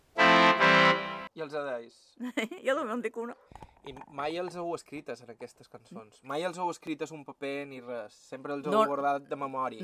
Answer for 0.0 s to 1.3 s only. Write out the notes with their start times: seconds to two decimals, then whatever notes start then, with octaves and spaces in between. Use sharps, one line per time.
0.17 F3 A3 C4 E4
0.58 E3 G3 C4 E4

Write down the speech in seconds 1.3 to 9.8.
I els adeis? I a lo millor en dic una. I mai els heu escrites, en aquestes cançons? Mai els heu escrites un paper ni res? Sempre els heu no, guardat de memòria?